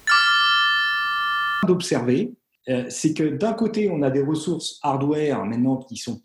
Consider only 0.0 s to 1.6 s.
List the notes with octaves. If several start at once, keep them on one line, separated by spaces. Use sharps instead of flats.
D6 F6 A6